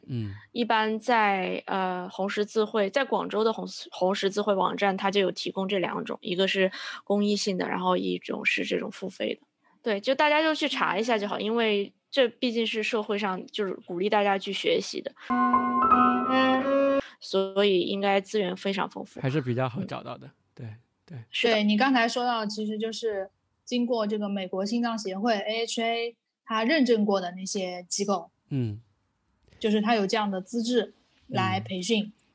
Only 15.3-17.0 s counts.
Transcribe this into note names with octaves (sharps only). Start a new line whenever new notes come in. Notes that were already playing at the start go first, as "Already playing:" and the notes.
Already playing: B3 C6
C6
E6
B3 D#6
C4
C#4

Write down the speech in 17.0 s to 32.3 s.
所以应该资源非常丰富。还是比较好找到的。对对，对你刚才说到，其实就是 经过这个美国心脏协会 AHA 它认证过的那些机构，嗯 就是它有这样的资质来培训。